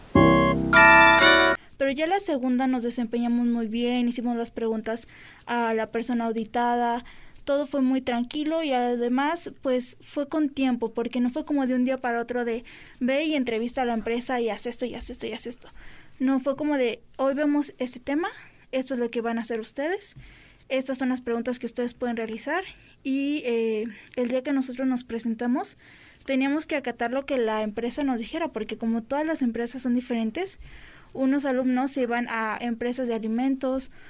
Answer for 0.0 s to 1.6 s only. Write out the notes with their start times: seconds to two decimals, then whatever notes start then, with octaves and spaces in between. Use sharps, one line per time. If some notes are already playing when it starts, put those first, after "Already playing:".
0.15 C2 E3 A#3 C#5 C6
0.73 E4 A5 D6 F6 A#6
1.20 E4 F#4 C#5 D5 F#5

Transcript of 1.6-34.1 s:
Pero ya la segunda nos desempeñamos muy bien, hicimos las preguntas a la persona auditada, todo fue muy tranquilo y además pues fue con tiempo porque no fue como de un día para otro de ve y entrevista a la empresa y haz esto y haz esto y haz esto. No fue como de hoy vemos este tema, esto es lo que van a hacer ustedes, estas son las preguntas que ustedes pueden realizar y eh, el día que nosotros nos presentamos teníamos que acatar lo que la empresa nos dijera porque como todas las empresas son diferentes, unos alumnos se iban a empresas de alimentos,